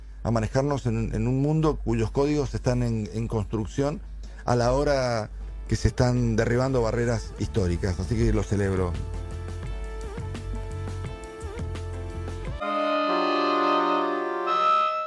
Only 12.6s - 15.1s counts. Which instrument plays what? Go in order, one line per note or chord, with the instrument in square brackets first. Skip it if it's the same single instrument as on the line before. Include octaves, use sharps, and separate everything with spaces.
[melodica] G#3 F5 D#6 [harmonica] D4 D#5
[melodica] F#3 F4 G4
[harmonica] D#5 E6